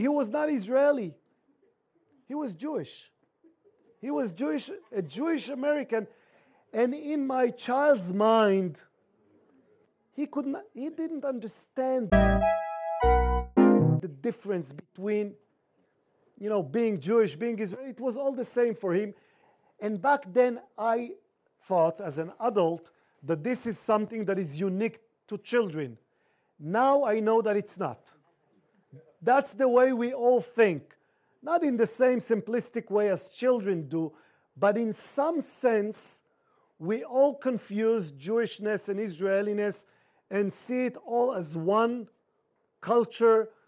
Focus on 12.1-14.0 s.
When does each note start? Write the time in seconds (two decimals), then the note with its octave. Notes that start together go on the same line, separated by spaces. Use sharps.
12.12 A1 G3 G4 D#5 E5 G#6
12.41 E5 G#5
13.00 B1 A#4 F#5 B5
13.57 G#3 C4 D4 F4 A#4
13.79 B2 D#3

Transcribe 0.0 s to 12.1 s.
he was not Israeli. He was Jewish. He was Jewish, a Jewish American. And in my child's mind, he could not, he didn't understand